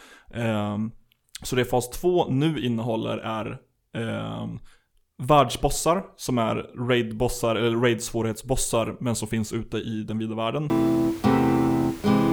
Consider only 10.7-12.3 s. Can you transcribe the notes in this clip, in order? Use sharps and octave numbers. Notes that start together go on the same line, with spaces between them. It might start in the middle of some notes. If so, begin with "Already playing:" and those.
Already playing: E2 C3 E3 A3
E2 C3 E3 A3
C3 E3 G#3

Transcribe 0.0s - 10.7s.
Eh, så det fas 2 nu innehåller är ehm, världsbossar som är raidbossar eller raid-svårighetsbossar men som finns ute i den vida världen.